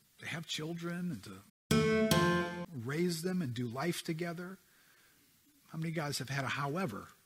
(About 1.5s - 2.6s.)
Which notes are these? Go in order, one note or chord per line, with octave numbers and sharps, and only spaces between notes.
A3
F3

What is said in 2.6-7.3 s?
raise them and do life together. How many guys have had a however